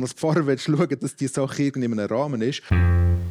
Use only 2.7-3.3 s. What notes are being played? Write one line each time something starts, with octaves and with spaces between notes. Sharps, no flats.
F2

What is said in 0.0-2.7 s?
als Pfarrer willst du schauen, dass die Sache irgendwie in einem Rahmen ist,